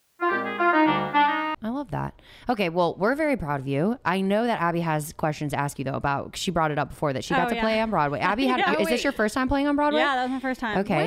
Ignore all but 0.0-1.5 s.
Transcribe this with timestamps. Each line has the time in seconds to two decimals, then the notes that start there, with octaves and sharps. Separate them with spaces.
0.21 F4
0.29 A#2 G#3 C4 G4
0.44 G#4
0.58 F4
0.73 D#4
0.86 D2 D3 G3 A#3 D4
1.14 D4
1.28 D#4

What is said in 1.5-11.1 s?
I love that. Okay, well, we're very proud of you. I know that Abby has questions to ask you though about. She brought it up before that she got Oh, to yeah. play on Broadway. Abby, had, Yeah. is this your first time playing on Broadway? Yeah, that was my first time. Okay.